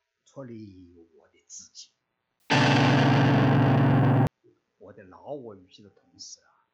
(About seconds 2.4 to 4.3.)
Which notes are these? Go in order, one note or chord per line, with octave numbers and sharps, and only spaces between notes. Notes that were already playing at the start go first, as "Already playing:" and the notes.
A#2 C#3 A3 B3 D4 A4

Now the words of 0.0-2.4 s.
脱离我的自己。